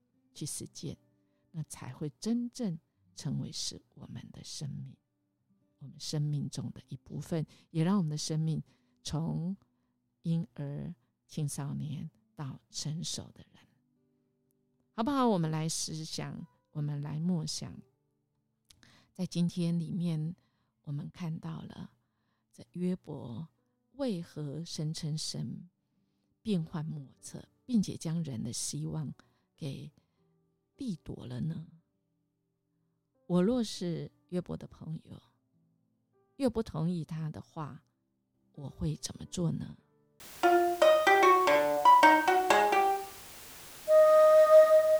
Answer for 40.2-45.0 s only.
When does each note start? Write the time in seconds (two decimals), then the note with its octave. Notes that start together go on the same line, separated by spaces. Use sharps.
40.43 F4
40.82 D#5
41.07 G4
41.23 F#4
41.47 D3
41.85 B5
42.03 D#4
42.28 F#4
42.50 G#3
42.72 G4
43.88 D#5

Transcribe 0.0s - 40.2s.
去实践，那才会真正成为是我们的生命，我们生命中的一部分，也让我们的生命从婴儿、青少年到成熟的人，好不好？我们来思想，我们来默想，在今天里面，我们看到了。这约伯为何声称神变幻莫测，并且将人的希望给剥夺了呢？我若是约伯的朋友，又不同意他的话，我会怎么做呢？